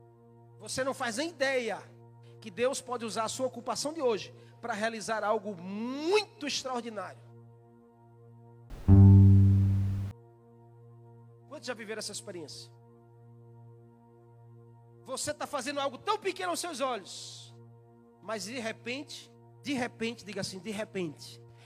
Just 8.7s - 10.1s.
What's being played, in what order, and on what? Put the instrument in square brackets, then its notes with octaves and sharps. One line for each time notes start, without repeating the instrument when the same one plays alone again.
[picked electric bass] G2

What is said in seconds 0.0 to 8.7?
Você não faz nem ideia que Deus pode usar a sua ocupação de hoje para realizar algo muito extraordinário.